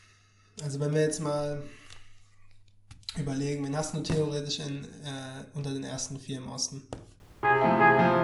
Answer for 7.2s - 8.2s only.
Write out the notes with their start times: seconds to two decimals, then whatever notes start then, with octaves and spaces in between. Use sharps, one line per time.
7.43 C3 G#4
7.61 F3 A3 C4 E4
7.79 C3 G#4
7.98 F3 A3 C4 E4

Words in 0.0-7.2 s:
also wenn wir jetzt mal überlegen, wen hast du theoretisch in, äh, unter den ersten vier im Osten?